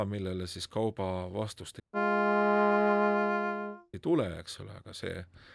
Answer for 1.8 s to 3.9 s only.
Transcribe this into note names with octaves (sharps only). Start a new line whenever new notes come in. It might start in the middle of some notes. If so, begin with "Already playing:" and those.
G#3 F4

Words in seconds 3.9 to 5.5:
ei tule, eks ole, aga see